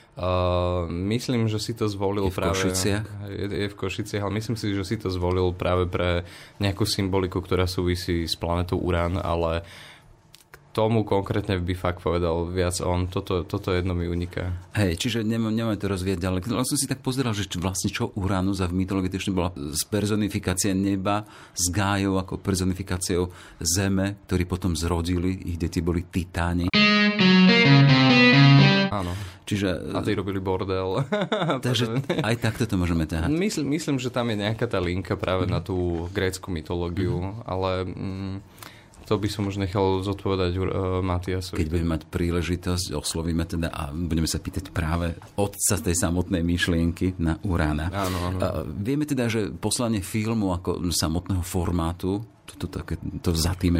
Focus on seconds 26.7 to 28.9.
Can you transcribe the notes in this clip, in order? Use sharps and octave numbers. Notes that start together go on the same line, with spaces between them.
G#3
F#3
A#3
C#3
C3
B3
C#3
G3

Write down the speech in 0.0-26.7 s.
uh, myslím, že si to zvolil je v práve... Košiciach? Je, je v Košiciach, ale myslím si, že si to zvolil práve pre nejakú symboliku, ktorá súvisí s planetou Urán, ale tomu konkrétne by fakt povedal viac on. Toto, toto jedno mi uniká. Hej, čiže nemám, nemám to rozvieť ďalej. Len som si tak pozeral, že vlastne čo Uranus a v mytológii to bola z personifikácia neba s Gájou ako personifikáciou Zeme, ktorí potom zrodili, ich deti boli titáni.